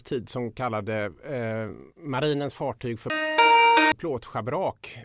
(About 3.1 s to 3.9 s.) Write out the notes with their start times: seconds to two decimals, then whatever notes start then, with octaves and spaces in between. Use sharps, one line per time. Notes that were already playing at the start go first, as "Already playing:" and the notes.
Already playing: D#4
3.38 A#4
3.77 D#4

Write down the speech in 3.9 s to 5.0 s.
plåtschabrak